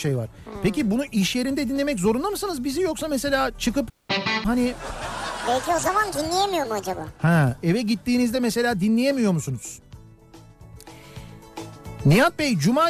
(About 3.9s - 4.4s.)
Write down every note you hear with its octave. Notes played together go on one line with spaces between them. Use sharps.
G3
A3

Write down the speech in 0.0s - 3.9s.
şey var. Peki bunu iş yerinde dinlemek zorunda mısınız bizi yoksa mesela çıkıp